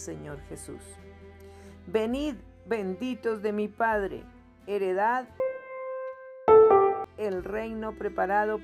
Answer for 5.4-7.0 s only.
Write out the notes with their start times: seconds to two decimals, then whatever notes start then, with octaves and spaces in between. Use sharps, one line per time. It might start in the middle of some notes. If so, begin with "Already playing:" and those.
Already playing: C5
6.48 A4
6.70 G4